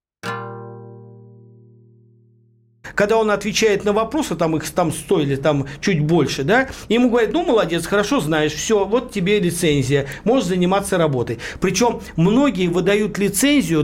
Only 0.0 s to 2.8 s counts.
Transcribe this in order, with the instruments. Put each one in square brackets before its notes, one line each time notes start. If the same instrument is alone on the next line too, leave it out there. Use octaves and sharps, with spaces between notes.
[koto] A#2 G3 F4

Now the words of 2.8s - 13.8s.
когда он отвечает на вопросы, там их там сто или там чуть больше, да, ему говорят, ну, молодец, хорошо знаешь, все, вот тебе лицензия, можешь заниматься работой. Причем многие выдают лицензию